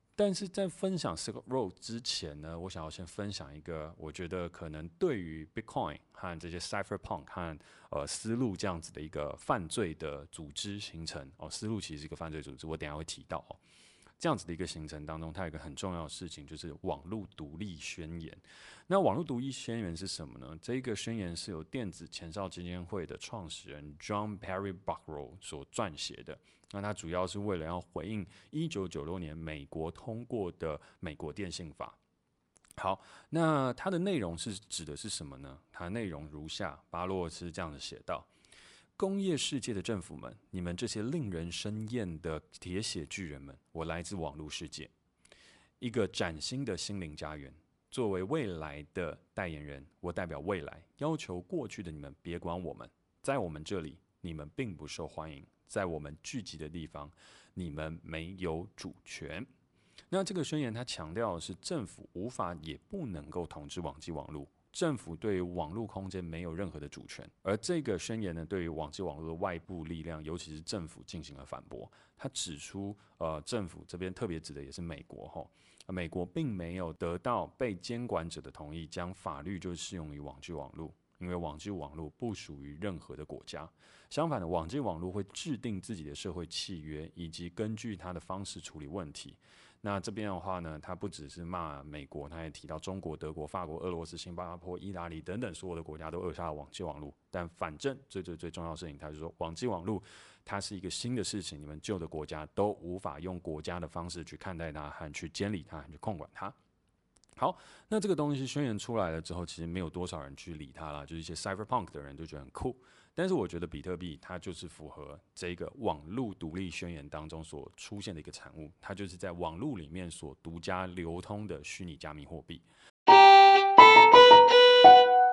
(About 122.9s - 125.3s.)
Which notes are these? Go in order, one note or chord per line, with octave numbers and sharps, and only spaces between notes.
G4 A#5
A4 B5
A#5
B4 B5
A#5
B4
F#5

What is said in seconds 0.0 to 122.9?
但是在分享 Silk Road 之前呢，我想要先分享一个，我觉得可能对于 Bitcoin 和这些 Cypherpunk 和 呃丝路这样子的一个犯罪的组织形成哦，丝路其实是一个犯罪组织，我等下会提到哦。这样子的一个行程当中，它有一个很重要的事情，就是网络独立宣言。那网络独立宣言是什么呢？这一个宣言是由电子前哨基金会的创始人 John Perry Buckrow 所撰写的。那它主要是为了要回应一九九六年美国通过的美国电信法。好，那它的内容是指的是什么呢？它内容如下：巴洛是这样子写道。工业世界的政府们，你们这些令人生厌的铁血巨人们，我来自网络世界，一个崭新的心灵家园。作为未来的代言人，我代表未来，要求过去的你们别管我们。在我们这里，你们并不受欢迎；在我们聚集的地方，你们没有主权。那这个宣言，它强调的是政府无法也不能够统治网际网络。政府对网络空间没有任何的主权，而这个宣言呢，对于网际网络的外部力量，尤其是政府进行了反驳。他指出，呃，政府这边特别指的也是美国，吼，美国并没有得到被监管者的同意，将法律就适用于网际网络。因为网际网络不属于任何的国家，相反的，网际网络会制定自己的社会契约，以及根据它的方式处理问题。那这边的话呢，他不只是骂美国，他也提到中国、德国、法国、俄罗斯、新加坡、意大利等等所有的国家都扼杀了网际网络。但反正最最最重要的事情，他就说网际网络它是一个新的事情，你们旧的国家都无法用国家的方式去看待它，和去监理它，和去控管它。好，那这个东西宣言出来了之后，其实没有多少人去理它了，就是一些 cyberpunk 的人就觉得很酷。但是我觉得比特币它就是符合这个网络独立宣言当中所出现的一个产物，它就是在网络里面所独家流通的虚拟加密货币。